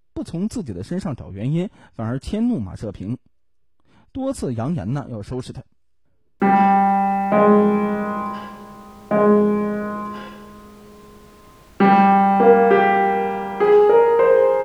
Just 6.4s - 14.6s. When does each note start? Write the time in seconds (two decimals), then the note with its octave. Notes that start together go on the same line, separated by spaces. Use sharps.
6.42 G3
7.32 G#3
9.11 G#3
11.80 G3
12.40 A#3
12.71 G4
13.60 G#4
13.89 A#4
14.19 C5